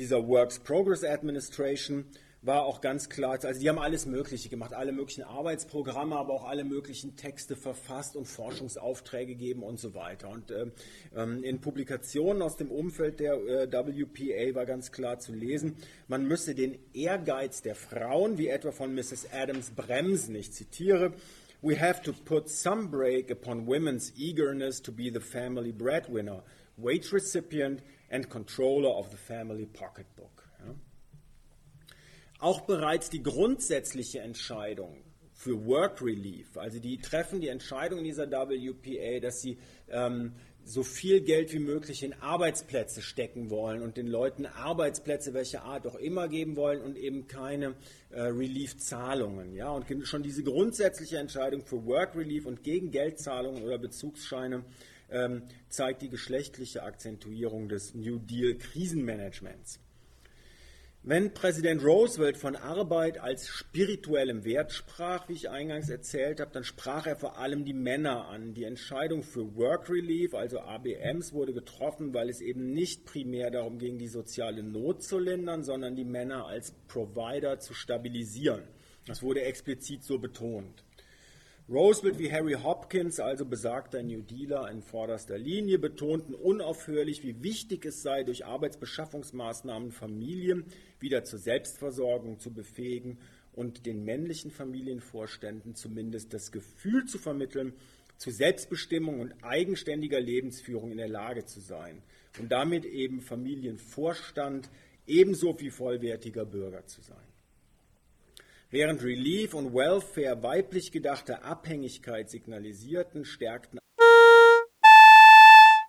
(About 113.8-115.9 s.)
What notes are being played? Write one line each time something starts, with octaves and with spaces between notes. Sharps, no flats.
A#4
A5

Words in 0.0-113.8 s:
dieser Works Progress Administration war auch ganz klar, also die haben alles Mögliche gemacht, alle möglichen Arbeitsprogramme, aber auch alle möglichen Texte verfasst und Forschungsaufträge gegeben und so weiter. Und ähm, ähm in Publikationen aus dem Umfeld der äh, WPA war ganz klar zu lesen, man müsse den Ehrgeiz der Frauen, wie etwa von Mrs. Adams, bremsen. Ich zitiere, We have to put some brake upon women's eagerness to be the family breadwinner, wage recipient and controller of the family pocketbook. Auch bereits die grundsätzliche Entscheidung für Work Relief, also die treffen die Entscheidung in dieser WPA, dass sie ähm, so viel Geld wie möglich in Arbeitsplätze stecken wollen und den Leuten Arbeitsplätze welcher Art auch immer geben wollen und eben keine äh, Relief-Zahlungen. Ja? Und schon diese grundsätzliche Entscheidung für Work Relief und gegen Geldzahlungen oder Bezugsscheine ähm, zeigt die geschlechtliche Akzentuierung des New Deal Krisenmanagements. Wenn Präsident Roosevelt von Arbeit als spirituellem Wert sprach, wie ich eingangs erzählt habe, dann sprach er vor allem die Männer an. Die Entscheidung für Work Relief, also ABMs, wurde getroffen, weil es eben nicht primär darum ging, die soziale Not zu lindern, sondern die Männer als Provider zu stabilisieren. Das wurde explizit so betont. Roosevelt wie Harry Hopkins, also besagter New Dealer in vorderster Linie, betonten unaufhörlich, wie wichtig es sei, durch Arbeitsbeschaffungsmaßnahmen Familien wieder zur Selbstversorgung zu befähigen und den männlichen Familienvorständen zumindest das Gefühl zu vermitteln, zu Selbstbestimmung und eigenständiger Lebensführung in der Lage zu sein und damit eben Familienvorstand ebenso wie vollwertiger Bürger zu sein. Während Relief und Welfare weiblich gedachte Abhängigkeit signalisierten, stärkten